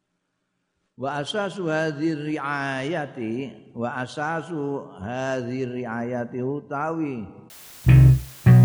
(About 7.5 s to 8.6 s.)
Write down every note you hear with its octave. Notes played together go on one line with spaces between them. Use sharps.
C2 C3 D#3
B2 F#3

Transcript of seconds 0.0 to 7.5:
wa asasu hadhir riayati wa asasu hadhir riayati utawi